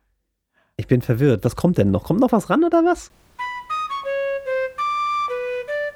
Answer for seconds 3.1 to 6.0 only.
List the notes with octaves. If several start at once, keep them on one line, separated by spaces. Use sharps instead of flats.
B5
D#6
C#6
C#5
C5
D6
B4
D5